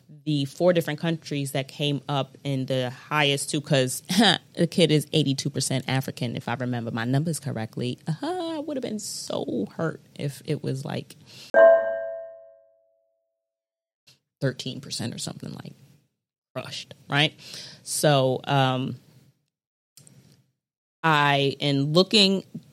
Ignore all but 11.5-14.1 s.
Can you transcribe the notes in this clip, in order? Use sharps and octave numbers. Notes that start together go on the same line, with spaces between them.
C#5 E5 C6